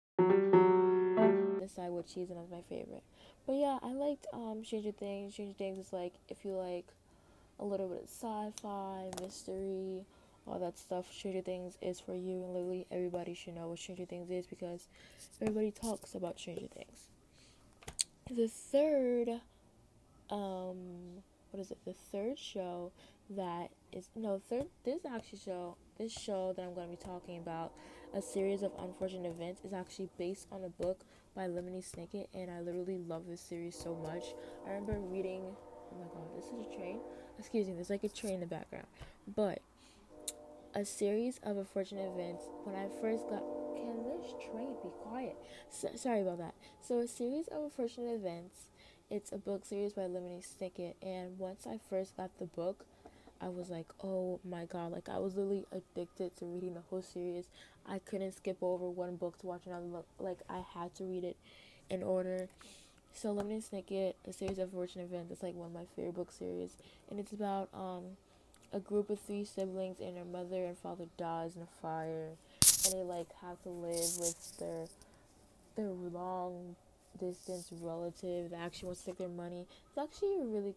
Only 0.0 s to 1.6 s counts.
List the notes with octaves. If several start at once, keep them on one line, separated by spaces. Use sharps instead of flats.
F#3
G3
F#3
A3
G3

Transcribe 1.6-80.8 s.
decide which season is my favorite. But yeah, I liked um, Stranger Things. Stranger Things is like, if you like a little bit of sci fi, mystery, all that stuff, Stranger Things is for you. And literally, everybody should know what Stranger Things is because everybody talks about Stranger Things. The third um what is it the third show that is no third this actually show this show that i'm going to be talking about a series of unfortunate events is actually based on a book by lemony snicket and i literally love this series so much. I remember reading oh my god this is a train? Excuse me there's like a train in the background. But a series of unfortunate events when i first got can this train be quiet? So, sorry about that. So a series of unfortunate events it's a book series by Lemony Snicket, and once I first got the book, I was like, oh my god, like I was literally addicted to reading the whole series. I couldn't skip over one book to watch another book. Like I had to read it in order. So Lemony Snicket, a series of fortunate events, it's like one of my favorite book series, and it's about um a group of three siblings and their mother and father dies in a fire, and they like have to live with their their long distance relative that actually wants to take their money. It's actually a really